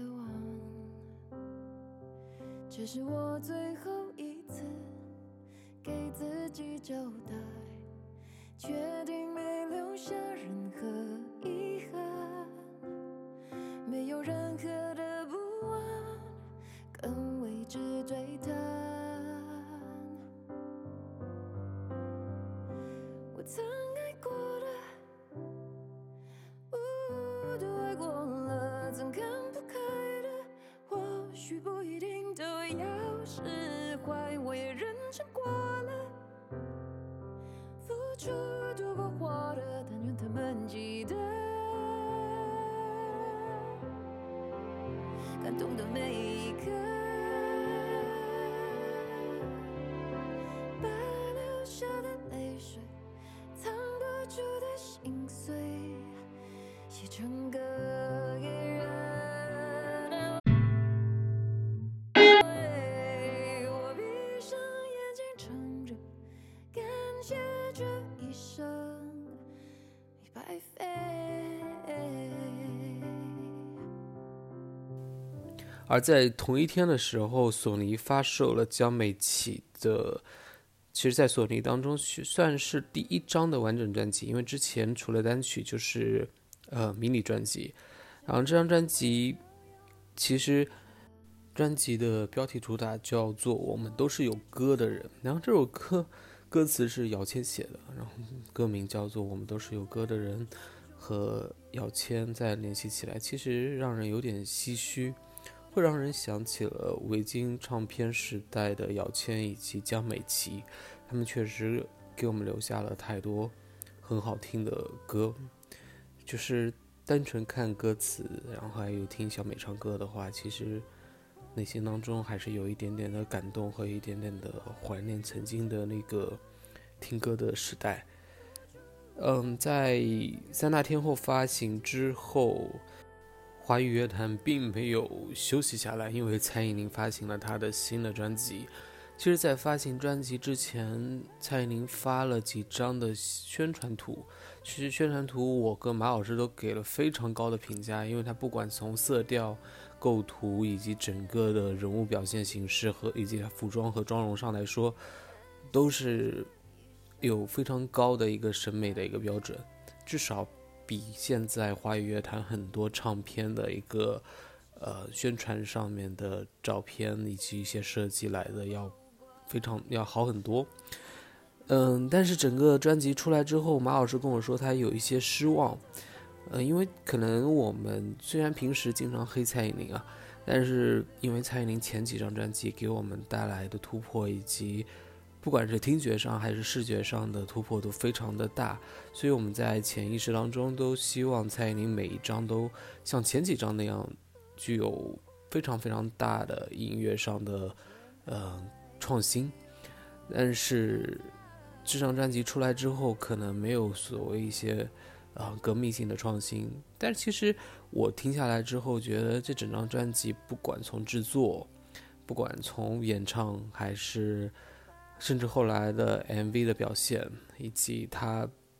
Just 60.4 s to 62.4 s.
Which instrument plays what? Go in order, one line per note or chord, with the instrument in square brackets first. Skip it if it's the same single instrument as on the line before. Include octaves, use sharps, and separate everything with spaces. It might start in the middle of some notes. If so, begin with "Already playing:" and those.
[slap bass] A2 C3 A3
[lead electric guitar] G#4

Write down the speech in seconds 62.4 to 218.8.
而在同一天的时候，索尼发售了江美琪的，其实，在索尼当中算是第一张的完整专辑，因为之前除了单曲就是呃迷你专辑，然后这张专辑其实专辑的标题主打叫做《我们都是有歌的人》，然后这首歌歌词是姚谦写的，然后歌名叫做《我们都是有歌的人》，和姚谦再联系起来，其实让人有点唏嘘。会让人想起了维京唱片时代的姚谦以及江美琪，他们确实给我们留下了太多很好听的歌。就是单纯看歌词，然后还有听小美唱歌的话，其实内心当中还是有一点点的感动和一点点的怀念曾经的那个听歌的时代。嗯，在三大天后发行之后。华语乐坛并没有休息下来，因为蔡依林发行了她的新的专辑。其实，在发行专辑之前，蔡依林发了几张的宣传图。其实，宣传图我跟马老师都给了非常高的评价，因为它不管从色调、构图以及整个的人物表现形式和以及服装和妆容上来说，都是有非常高的一个审美的一个标准，至少。比现在华语乐坛很多唱片的一个呃宣传上面的照片以及一些设计来的要非常要好很多。嗯，但是整个专辑出来之后，马老师跟我说他有一些失望。嗯，因为可能我们虽然平时经常黑蔡依林啊，但是因为蔡依林前几张专辑给我们带来的突破以及。不管是听觉上还是视觉上的突破都非常的大，所以我们在潜意识当中都希望蔡依林每一张都像前几张那样，具有非常非常大的音乐上的呃创新。但是这张专辑出来之后，可能没有所谓一些啊革命性的创新。但其实我听下来之后，觉得这整张专辑不管从制作，不管从演唱还是 甚至后来的 MV 的表现，以及他，